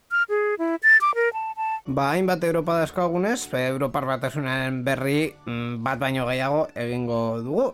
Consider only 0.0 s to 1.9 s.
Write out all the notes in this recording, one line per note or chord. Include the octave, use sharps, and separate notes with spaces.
F6
G#4
E4
A6
D6
A#4
A5
A5